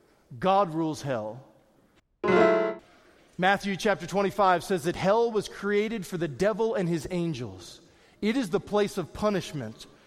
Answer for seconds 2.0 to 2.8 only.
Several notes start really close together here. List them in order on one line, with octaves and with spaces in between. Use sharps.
G#3 F#3 F4 A3 E4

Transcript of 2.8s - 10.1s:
Matthew chapter 25 says that hell was created for the devil and his angels. It is the place of punishment